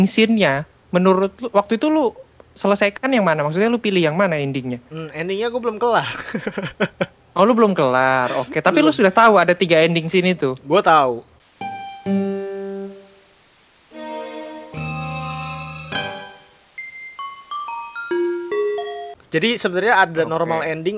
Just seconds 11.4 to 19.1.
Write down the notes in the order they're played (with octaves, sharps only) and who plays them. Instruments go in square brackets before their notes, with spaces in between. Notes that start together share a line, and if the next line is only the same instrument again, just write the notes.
[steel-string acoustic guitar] G5
G3
[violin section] A#3 D#4 C5
[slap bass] D#2 D#3 [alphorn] C4 [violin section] C#5 D#6 E6
[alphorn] G3 [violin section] B4 G6 [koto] G5 G#5
[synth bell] C7
C#6
D6
A#5
F6
F4
G#4
F5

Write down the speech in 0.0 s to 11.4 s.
scene-nya, menurut lu waktu itu lu selesaikan yang mana? Maksudnya lu pilih yang mana endingnya? hmm, endingnya gue belum kelar Oh lu belum kelar. Oke, tapi lu sudah tahu ada tiga ending scene itu. gue tahu